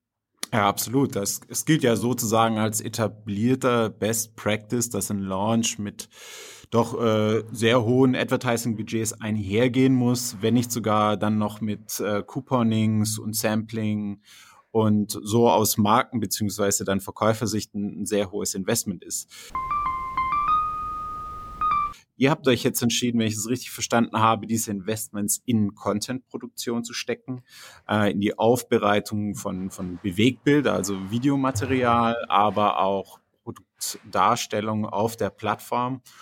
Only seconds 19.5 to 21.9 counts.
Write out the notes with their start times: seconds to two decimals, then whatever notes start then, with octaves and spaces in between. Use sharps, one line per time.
19.55 C6
19.71 D6
19.86 C6
20.17 C6
20.32 D6
20.48 D#6
21.61 D#6
21.71 D6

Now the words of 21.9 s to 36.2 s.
Ihr habt euch jetzt entschieden, wenn ich es richtig verstanden habe, diese Investments in Content-Produktion zu stecken, äh, in die Aufbereitung von, von Bewegtbilder, also Videomaterial, aber auch Produktdarstellung auf der Plattform